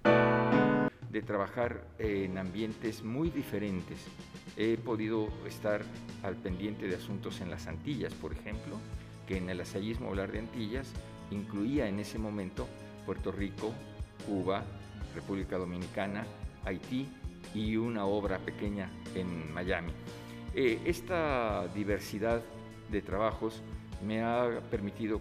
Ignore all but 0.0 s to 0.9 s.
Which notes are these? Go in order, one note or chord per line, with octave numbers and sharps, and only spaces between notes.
B2 A3 E4 B4 D5
D3 G#3 B3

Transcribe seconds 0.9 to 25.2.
de trabajar en ambientes muy diferentes. He podido estar al pendiente de asuntos en las Antillas, por ejemplo, que en el asallismo hablar de Antillas incluía en ese momento Puerto Rico, Cuba, República Dominicana, Haití y una obra pequeña en Miami. Eh, esta diversidad de trabajos me ha permitido,